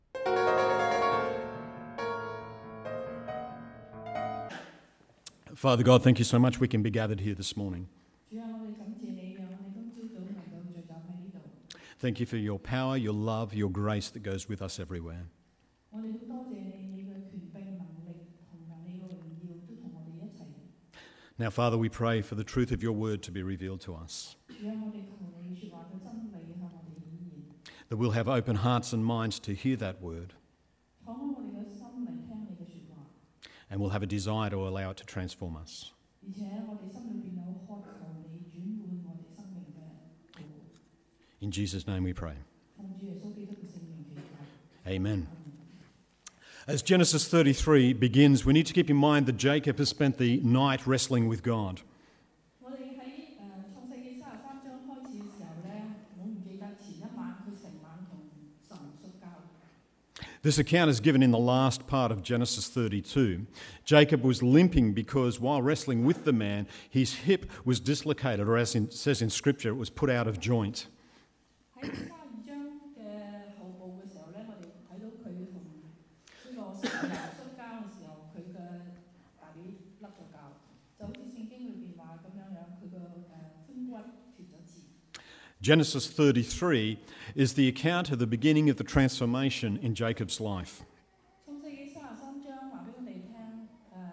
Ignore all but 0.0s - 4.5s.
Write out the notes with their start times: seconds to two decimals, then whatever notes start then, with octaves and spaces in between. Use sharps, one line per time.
0.15 C5
0.26 A2 F#4 A#4
0.36 A#4 C#5
0.47 A2 C5 D#5
0.58 A#4 C#5
0.68 A2 A#4 C#5
0.79 C#5 F5
0.90 A2 A#4 C#5
1.02 A#4 C#5
1.12 A#2 A4 C5
1.34 A#2
1.55 A#2
1.77 A#2
1.98 A2 A#4 C#5
2.21 A2
2.41 A2
2.64 A2
2.85 A#2 C5 D#5
3.06 A#2
3.28 A#2 D#5 F#5
3.51 A#2
3.72 A2
3.93 A2
4.06 F5
4.15 A2 D#5 F#5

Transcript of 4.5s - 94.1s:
Father God, thank you so much we can be gathered here this morning. Thank you for your power, your love, your grace that goes with us everywhere. Now, Father, we pray for the truth of your word to be revealed to us. That we'll have open hearts and minds to hear that word. and will have a desire to allow it to transform us. In Jesus' name we pray. Amen. As Genesis 33 begins, we need to keep in mind that Jacob has spent the night wrestling with God. This account is given in the last part of Genesis 32. Jacob was limping because while wrestling with the man, his hip was dislocated, or as it says in Scripture, it was put out of joint. Genesis 33 is the account of the beginning of the transformation in Jacob's life.